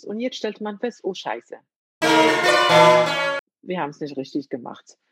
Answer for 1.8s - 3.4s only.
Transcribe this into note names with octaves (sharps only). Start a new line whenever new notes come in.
C#3 A3 D#4
F4
F4 B4 D5
A#2 E3
C#4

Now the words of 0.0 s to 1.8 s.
Und jetzt stellt man fest, oh Scheiße,